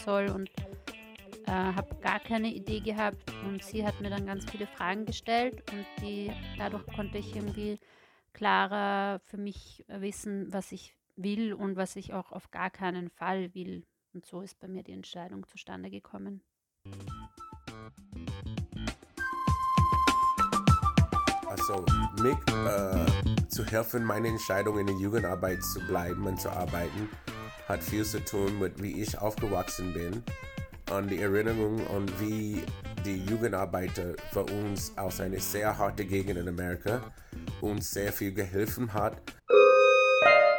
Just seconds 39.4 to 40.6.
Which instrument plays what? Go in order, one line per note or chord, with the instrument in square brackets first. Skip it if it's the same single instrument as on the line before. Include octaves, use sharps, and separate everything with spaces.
[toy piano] G#4 B4 [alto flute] C5 [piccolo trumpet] D#6
[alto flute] D5 [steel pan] D#5 F5